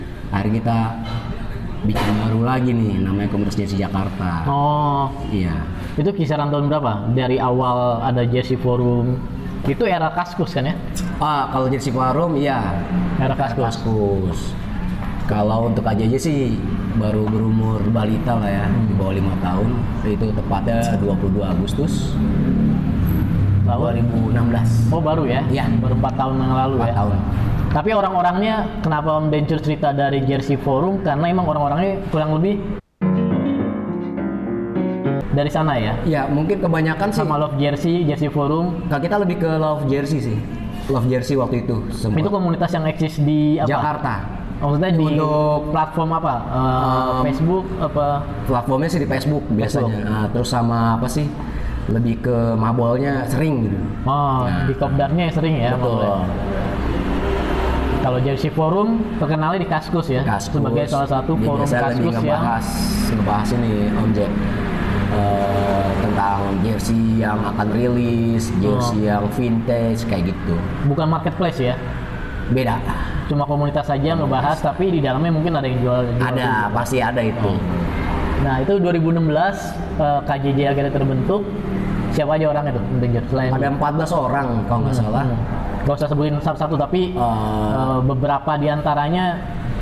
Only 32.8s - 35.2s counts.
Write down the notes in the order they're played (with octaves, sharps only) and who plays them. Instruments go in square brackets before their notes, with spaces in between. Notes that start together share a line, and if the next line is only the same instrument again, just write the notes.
[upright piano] F#2 [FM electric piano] D#3 F#3
[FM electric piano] A#3
[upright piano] G#1 [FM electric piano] C4
[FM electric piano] A#3 C#4
[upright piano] G#1
F3
C2
A#2
[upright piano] F#3 [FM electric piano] C4 D#4
[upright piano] C#3 [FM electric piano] A#3 C#4